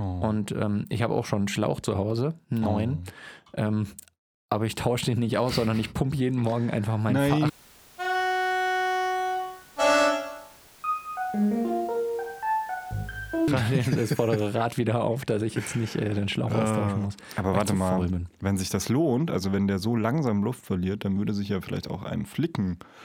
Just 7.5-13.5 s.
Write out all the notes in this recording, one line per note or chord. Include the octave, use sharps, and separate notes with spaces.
F#4
C#4 D4 E5
D#6
F#5
G#3
A#3
F4
A#4
G5
A5
F#5
G#1
G6
E4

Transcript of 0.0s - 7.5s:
und ähm, ich habe auch schon einen Schlauch zu Hause, einen neuen. Ähm, aber ich tausche den nicht aus, sondern ich pumpe jeden Morgen einfach mein Nein.